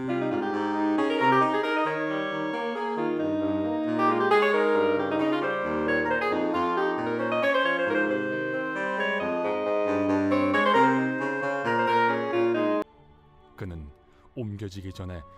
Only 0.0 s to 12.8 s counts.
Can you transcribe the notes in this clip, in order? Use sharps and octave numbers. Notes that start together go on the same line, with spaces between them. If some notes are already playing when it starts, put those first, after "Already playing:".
Already playing: C3
G3 F4
D#4
G#2 F4
G4
G#2
D#4
C#4 G#4
A#4
C3 A#4
G4
D#4
G#4
D#4 A#4
D#5
D#3 C#5
G3
D#3
A#3
A#3 G#4
D#3 F4
G2 D#4
G2
A#3
A#2
G4
G#3 F4
G4
G#3 G#4
C#5
D#4 A#4
G2
C#3 G4
D#4
C#3 D#4
F4
G3 C5
D#2
A#2 C#5
A#4
A#2 C5
G#4
F2 D#4
F2 F4
D#4 G4
A#2
A#4
C#4 C5
D#5
C#4 C#5
C5
F3 C#5
C5
G#2 A#4
C5
C3 C5
D#3
C4
G3
G#3 C#5
F2 D#5
G#2
G#2
G2
G2
C4 C#5
G#3 C#5
C5
C3 A#4
C5
D#4
C#3
C#3
A#2 A#4
C5
A#2 A#4
C#4 G#4
A#2 F4
G#3 D#4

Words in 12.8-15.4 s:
그는 옮겨지기 전에